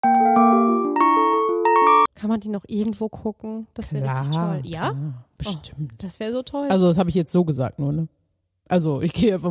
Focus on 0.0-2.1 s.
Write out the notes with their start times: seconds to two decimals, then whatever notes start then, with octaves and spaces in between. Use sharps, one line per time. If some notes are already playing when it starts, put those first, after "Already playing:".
0.03 A#3 G5
0.15 G5
0.20 A4
0.25 F5
0.36 A#3 D6
0.53 G4
0.68 F4
0.84 D4
0.96 A#5
1.01 E4 C#6
1.17 A4
1.33 A4
1.49 F4
1.65 A4 A#5
1.76 C#6
1.82 D4
1.87 D6